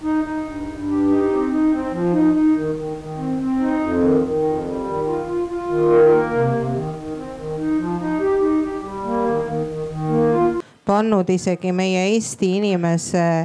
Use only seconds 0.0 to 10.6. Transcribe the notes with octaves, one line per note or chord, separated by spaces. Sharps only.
D#4
D#4
G2
G2
G4
D#4
C4
D#4
C4
F3
D#4
D#4
D#3
D#3
D#3
C4
C4
D#4
F2
D#3
D#3
F2
G3
D#3
F4
F4
F4
D#3
A#4
A#3
C3
C3
D#3
D#3
C4
D#3
D#4
F3
D#4
G4
D#4
G4
G3
A#3
D#3
D#3
D#3
D#3
A#3
F4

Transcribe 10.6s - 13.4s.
pannud isegi meie Eesti inimese